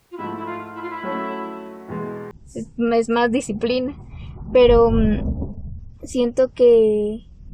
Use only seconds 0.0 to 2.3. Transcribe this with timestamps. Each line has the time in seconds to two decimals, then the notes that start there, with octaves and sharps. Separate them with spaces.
0.11 F4
0.17 G#2 F3 A3 E4
0.37 E4
0.46 F4
0.75 E4
0.82 F4
0.90 E4
1.03 F#3 A3 C#4
1.88 E2 B2 G#3